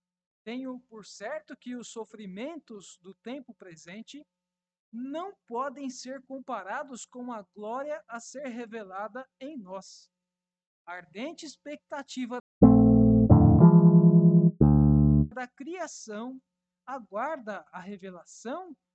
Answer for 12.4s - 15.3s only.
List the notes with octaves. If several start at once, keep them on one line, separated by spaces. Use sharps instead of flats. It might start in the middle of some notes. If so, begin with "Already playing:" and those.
A#1 A3 C4
D#1 F2 A2 D3
E3 F3 G#3
D2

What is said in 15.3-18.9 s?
da criação aguarda a revelação